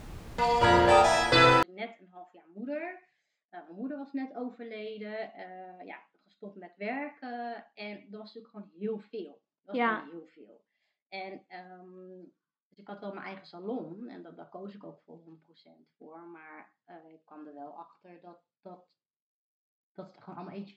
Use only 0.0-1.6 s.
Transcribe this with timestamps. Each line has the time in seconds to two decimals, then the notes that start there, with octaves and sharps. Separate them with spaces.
0.38 A#3
0.61 A#1 F2 A#4 B5 G#6
0.88 A4 A#4 D5 F#5 G5 D#6
1.03 E4 E5 G#5
1.32 C3 E4 F#4 A4 B4